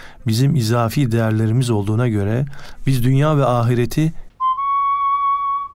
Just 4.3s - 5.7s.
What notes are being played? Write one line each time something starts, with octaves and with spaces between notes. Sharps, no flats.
C6
C#6